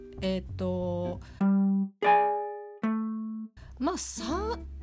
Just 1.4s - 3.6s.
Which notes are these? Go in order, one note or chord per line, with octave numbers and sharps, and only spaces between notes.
G3
G#4 D5 G#5
A3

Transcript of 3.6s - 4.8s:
まあ2